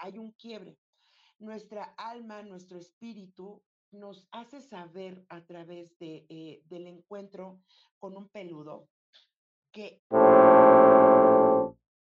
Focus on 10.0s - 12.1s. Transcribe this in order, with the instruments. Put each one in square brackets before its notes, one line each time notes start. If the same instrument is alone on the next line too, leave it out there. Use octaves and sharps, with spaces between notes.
[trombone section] A#1 A2 C#4 G4 A4 C5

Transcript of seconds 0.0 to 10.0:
hay un quiebre. Nuestra alma, nuestro espíritu nos hace saber a través de, eh, del encuentro con un peludo que